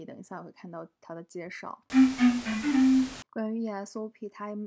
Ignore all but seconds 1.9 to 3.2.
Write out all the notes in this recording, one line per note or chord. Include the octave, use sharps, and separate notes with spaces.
C4
B3
A3
D4
C4